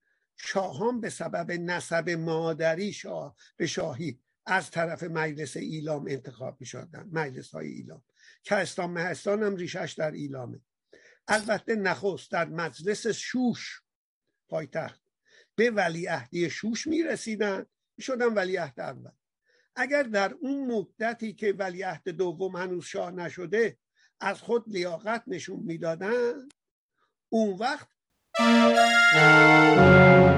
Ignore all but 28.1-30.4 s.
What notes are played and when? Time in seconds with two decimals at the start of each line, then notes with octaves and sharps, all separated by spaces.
28.34 A#3 D5 E5
28.74 F5 F6 G#6 A#6
29.14 D#3 A4 F#5
29.76 F2 C#3 F#3 F5